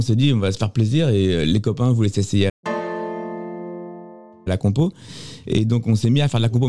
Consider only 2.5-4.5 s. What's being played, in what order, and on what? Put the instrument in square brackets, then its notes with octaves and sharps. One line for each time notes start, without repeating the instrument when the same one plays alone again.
[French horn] F3 [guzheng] A3 [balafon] A#3 F4 D5 [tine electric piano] D#5 A5 C6